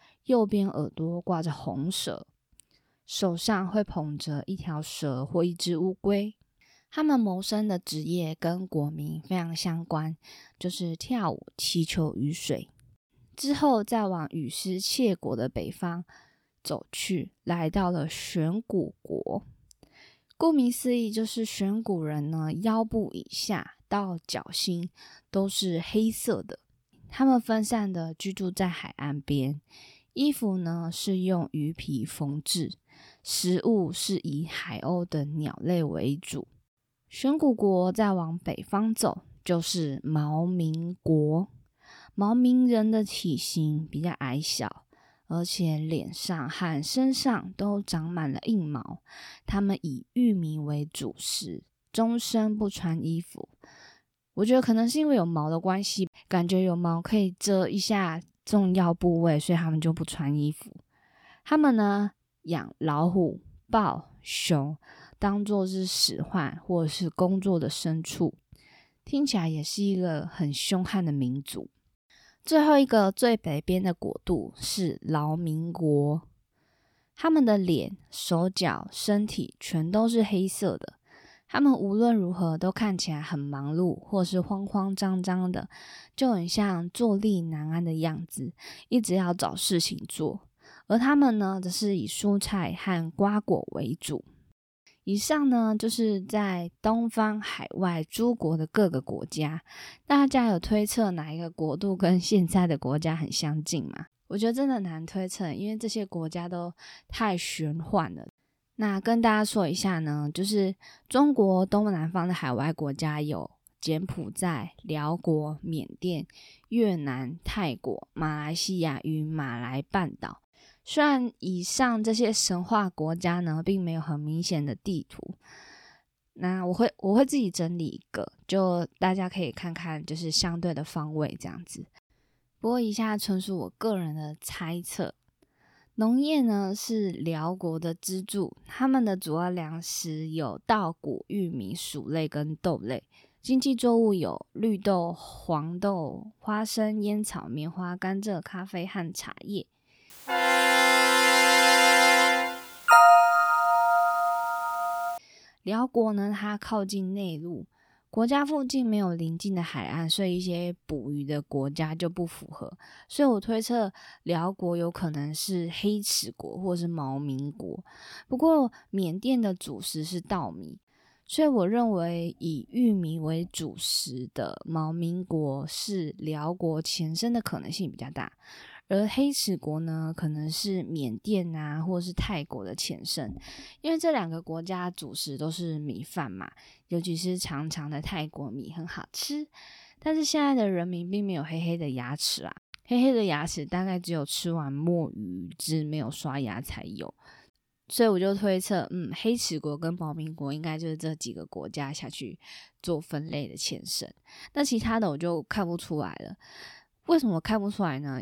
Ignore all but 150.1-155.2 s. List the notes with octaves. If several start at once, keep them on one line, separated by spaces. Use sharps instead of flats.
C4 F4 B4 F5 G5 A5
F5 A#5 D#6 F6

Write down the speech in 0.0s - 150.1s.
右边耳朵挂着红蛇，手上会捧着一条蛇或一只乌龟。他们谋生的职业跟国民非常相关，就是跳舞、祈求雨水。之后再往羽狮切国的北方走去，来到了玄古国。顾名思义，就是玄古人呢，腰部以下到脚心都是黑色的。他们分散的居住在海岸边，衣服呢是用鱼皮缝制，食物是以海鸥的鸟类为主。玄古国再往北方走，就是毛民国。毛民人的体型比较矮小，而且脸上和身上都长满了硬毛。他们以玉米为主食，终身不穿衣服。我觉得可能是因为有毛的关系，感觉有毛可以遮一下重要部位，所以他们就不穿衣服。他们呢，养老虎、豹、熊。当做是使唤或者是工作的牲畜，听起来也是一个很凶悍的民族。最后一个最北边的国度是劳民国，他们的脸、手脚、身体全都是黑色的。他们无论如何都看起来很忙碌，或是慌慌张张的，就很像坐立难安的样子，一直要找事情做。而他们呢，则是以蔬菜和瓜果为主。以上呢，就是在东方海外诸国的各个国家，大家有推测哪一个国度跟现在的国家很相近吗？我觉得真的难推测，因为这些国家都太玄幻了。那跟大家说一下呢，就是中国东南方的海外国家有柬埔寨、辽国、缅甸、越南、泰国、马来西亚与马来半岛。虽然以上这些神话国家呢，并没有很明显的地图，那我会我会自己整理一个，就大家可以看看，就是相对的方位这样子。不过以下纯属我个人的猜测。农业呢是辽国的支柱，他们的主要粮食有稻谷、玉米、薯类跟豆类。经济作物有绿豆、黄豆、花生、烟草、棉花、甘蔗、咖啡和茶叶。